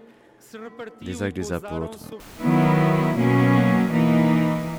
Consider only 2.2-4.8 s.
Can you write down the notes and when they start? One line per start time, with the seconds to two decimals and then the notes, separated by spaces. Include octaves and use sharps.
2.38 D#3 F#3 B3 E4
3.15 B2 F#3 A#3 C#4
3.91 E3 A#3 D#4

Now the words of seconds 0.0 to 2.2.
Des e actes des apôtres.